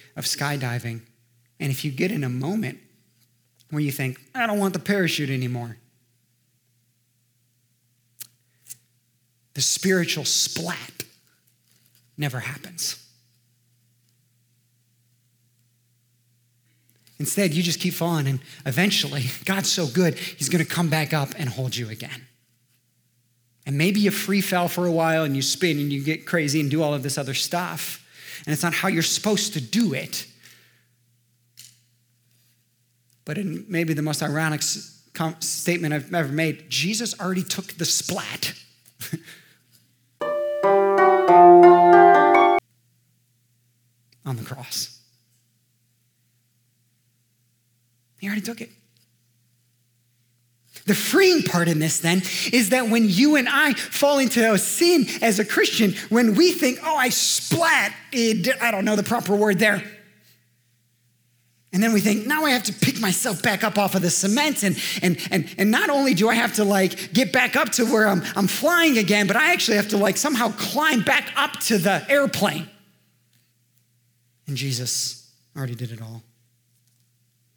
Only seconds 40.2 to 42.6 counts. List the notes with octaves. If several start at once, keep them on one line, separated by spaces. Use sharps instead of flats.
D5
G3
F#4
F3
F4
G4
D4
C#6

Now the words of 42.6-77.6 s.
on the cross. He already took it. The freeing part in this then is that when you and I fall into a sin as a Christian, when we think, oh, I splat, I don't know the proper word there. And then we think, now I have to pick myself back up off of the cement. And, and, and, and not only do I have to like get back up to where I'm, I'm flying again, but I actually have to like somehow climb back up to the airplane. And Jesus already did it all.